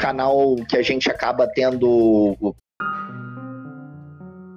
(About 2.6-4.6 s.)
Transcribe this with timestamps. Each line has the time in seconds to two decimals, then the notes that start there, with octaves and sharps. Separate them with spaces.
2.80 G3 D#6 F6
3.09 B2
3.37 C4
3.65 D3
3.93 F2
4.20 F#3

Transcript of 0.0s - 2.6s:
canal que a gente acaba tendo